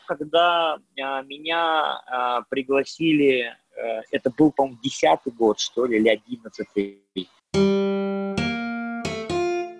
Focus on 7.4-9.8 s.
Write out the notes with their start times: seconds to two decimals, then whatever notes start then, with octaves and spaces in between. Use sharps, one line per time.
7.54 G3
8.37 A#3
9.05 A3
9.29 F4